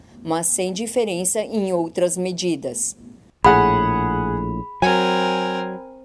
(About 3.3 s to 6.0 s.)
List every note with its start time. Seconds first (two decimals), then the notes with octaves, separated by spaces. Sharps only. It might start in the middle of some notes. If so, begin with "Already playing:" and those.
3.45 A#1 A2 G#4 F#5 B5
4.82 F#3 C4 A#4 G#5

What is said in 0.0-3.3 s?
mas sem diferença em outras medidas.